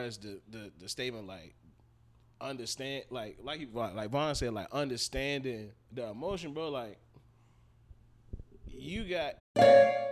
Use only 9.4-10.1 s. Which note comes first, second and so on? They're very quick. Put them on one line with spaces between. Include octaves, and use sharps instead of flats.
D5 F5 C#5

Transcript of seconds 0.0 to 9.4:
as the the, the statement, like understand, like like you like Vaughn said, like understanding the emotion, bro. Like you got